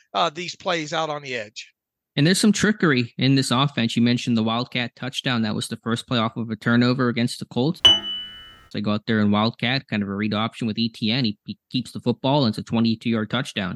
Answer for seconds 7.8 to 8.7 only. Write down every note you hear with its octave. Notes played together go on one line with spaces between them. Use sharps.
F#7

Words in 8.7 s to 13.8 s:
They go out there in Wildcat, kind of a read option with ETN. He, he keeps the football, and it's a 22 yard touchdown.